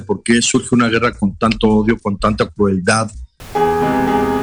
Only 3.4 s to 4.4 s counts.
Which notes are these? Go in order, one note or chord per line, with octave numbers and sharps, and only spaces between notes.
E2 G#4
C3 E3 G#3
E2 G#4